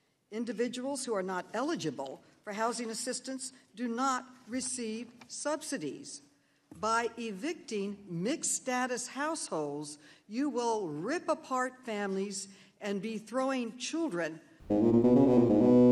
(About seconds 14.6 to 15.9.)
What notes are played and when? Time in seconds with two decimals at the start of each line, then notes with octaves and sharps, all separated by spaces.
14.70 G#2
14.81 A#2
14.93 A#2
15.03 B2
15.15 C#3
15.27 B2
15.38 A#2
15.49 G#2
15.61 B2